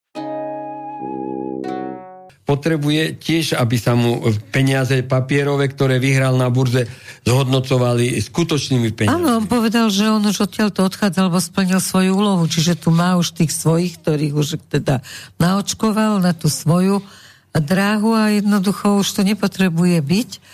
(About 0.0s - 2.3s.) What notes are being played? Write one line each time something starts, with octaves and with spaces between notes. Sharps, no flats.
C#3 D#4 D#5 G#5
C2
F#3 F#4